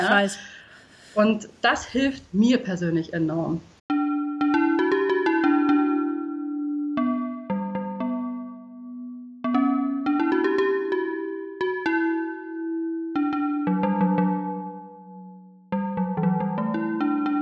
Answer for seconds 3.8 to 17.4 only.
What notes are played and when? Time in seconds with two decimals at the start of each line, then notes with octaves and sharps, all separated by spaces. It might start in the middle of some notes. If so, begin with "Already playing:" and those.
3.90 D4
4.41 D4
4.54 E4
4.79 F#4
4.92 G4
5.10 F#4
5.26 E4
5.44 D4
5.69 D4
6.97 B3
7.50 G3
7.75 G3
8.00 B3
9.44 B3
9.54 C#4
10.06 D4
10.20 E4
10.32 F#4
10.44 G4
10.58 G4
10.92 F#4
11.61 F#4
11.86 E4
13.16 D4
13.33 D4
13.67 F#3
13.83 G3
14.01 F#3
14.18 F#3
15.72 G3
15.97 F#3
16.17 E3
16.23 F#3
16.40 G3
16.58 A3
16.74 E4
17.01 D4
17.26 D4